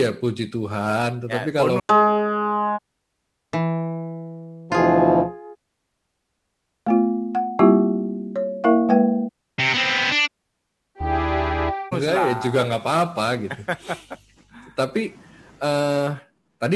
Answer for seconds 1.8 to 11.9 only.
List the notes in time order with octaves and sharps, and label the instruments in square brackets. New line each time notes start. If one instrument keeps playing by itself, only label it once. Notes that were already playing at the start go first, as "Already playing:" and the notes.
[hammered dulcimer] G#3
[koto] E3
[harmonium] D2 B2 E3 [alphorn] F3 [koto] F4 G#4
[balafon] A3 B3 F4
F#5
G3 A#3 C4 E4 F4 G4
C#5
A#3 E4 A#4 E5 F5
G#3 A#3 B4 G5
[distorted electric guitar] C3
B3 C4
D4
[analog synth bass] D#2 [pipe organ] D4 E4 G#4 [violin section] G4